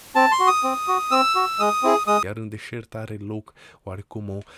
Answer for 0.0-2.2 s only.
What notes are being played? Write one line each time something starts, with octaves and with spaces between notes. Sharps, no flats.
C4 A5
C6
F#4
D#6
C4
F#4
C4 E6
F#4
G#3 D#6
C4 E4 G#4
G#3 D#6